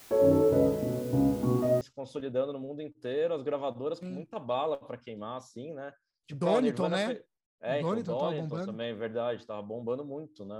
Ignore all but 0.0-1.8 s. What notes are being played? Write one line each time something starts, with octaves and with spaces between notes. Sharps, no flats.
A4 C#5
F#2 D#3
A4 C#5
C#2 B4 D#5
B2
C#2
B2
D#5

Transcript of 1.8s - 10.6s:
se consolidando no mundo inteiro, as gravadoras com muita bala para queimar assim, né? Tipo, Doniton, né? É, então, Donington, Donington também, é verdade, tava bombando muito, né?